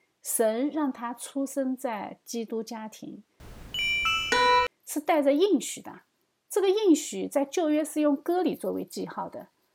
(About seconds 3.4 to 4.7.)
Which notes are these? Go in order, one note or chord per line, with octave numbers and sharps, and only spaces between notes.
D7 F#7
E6 E7 F#7
B4 A#6